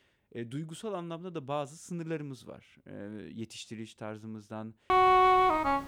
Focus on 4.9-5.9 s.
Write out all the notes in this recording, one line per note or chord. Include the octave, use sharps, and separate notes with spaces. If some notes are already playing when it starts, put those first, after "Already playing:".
Already playing: F#4
D#4
C#4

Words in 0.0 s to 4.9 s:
E, duygusal anlamda da bazı sınırlarımız var. E, yetiştiriliş tarzımızdan,